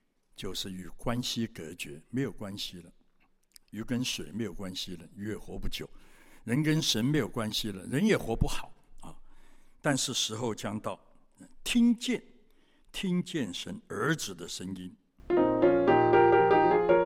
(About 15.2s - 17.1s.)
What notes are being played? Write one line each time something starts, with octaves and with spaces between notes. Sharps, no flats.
F4
A#2 C4 D#4
F3 C#4 F4
A#2 D#4 G4
F3 G4 A#4
G4 A#4
F3
D#4 G4
F3
F4 G#4
F3 A#4 C#5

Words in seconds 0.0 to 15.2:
就是与关系隔绝，没有关系了。鱼跟水没有关系了，鱼也活不久；人跟神没有关系了，人也活不好。但是时候将到，听见听见神儿子的声音